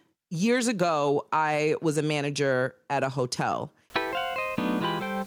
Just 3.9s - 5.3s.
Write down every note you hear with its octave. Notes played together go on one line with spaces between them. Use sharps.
E4 G4 A4 B4
C5 F5 F#5
C5 D#5
F#3 A3 B3 D4 D#4
E3 G#3 F4 G4 B5
G3 A4 C5 G5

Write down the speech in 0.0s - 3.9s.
years ago, I was a manager at a hotel,